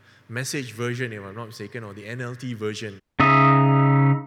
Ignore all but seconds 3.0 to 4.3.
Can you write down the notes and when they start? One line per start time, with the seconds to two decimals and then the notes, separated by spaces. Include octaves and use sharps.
3.20 C#3 D#4 D#5 E5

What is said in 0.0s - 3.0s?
message version, if I'm not mistaken, or the NLT version.